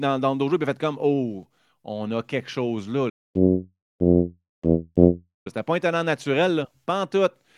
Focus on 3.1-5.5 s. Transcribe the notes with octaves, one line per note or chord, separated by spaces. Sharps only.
F#2
F2
E2
F2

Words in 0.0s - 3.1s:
dans, le dojo et fait comme Oh, on a quelque chose là.